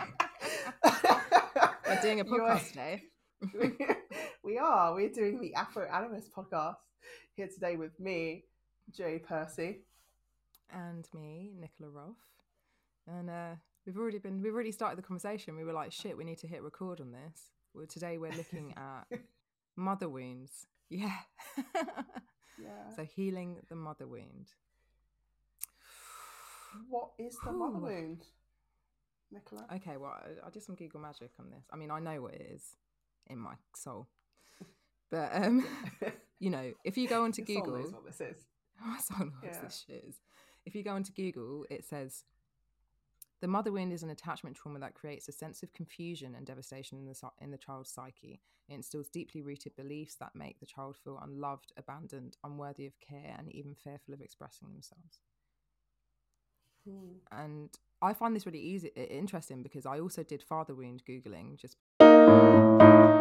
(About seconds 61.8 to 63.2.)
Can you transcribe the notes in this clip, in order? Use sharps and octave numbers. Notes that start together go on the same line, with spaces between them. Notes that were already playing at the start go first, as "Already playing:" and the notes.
A#3 D#4
A2
A2
A2 D#4